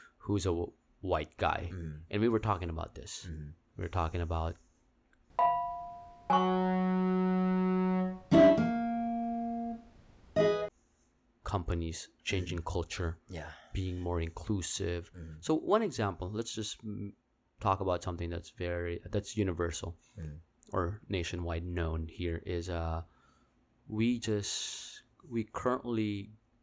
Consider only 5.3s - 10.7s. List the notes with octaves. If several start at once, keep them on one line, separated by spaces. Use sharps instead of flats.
F5 B5
F#3 G#5 C#6
G3 C#4 D4 E4
A#3
G#4 B4 D#5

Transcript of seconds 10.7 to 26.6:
companies changing culture, yeah. being more inclusive. So one example, let's just talk about something that's very that's universal or nationwide known here is uh we just we currently